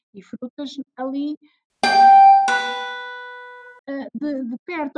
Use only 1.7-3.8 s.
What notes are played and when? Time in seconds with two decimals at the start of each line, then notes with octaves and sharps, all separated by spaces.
1.83 G5
2.48 B4